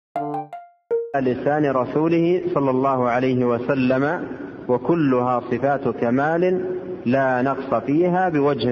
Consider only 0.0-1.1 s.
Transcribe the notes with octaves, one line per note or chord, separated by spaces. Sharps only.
D3 F5
G5
F5
A#4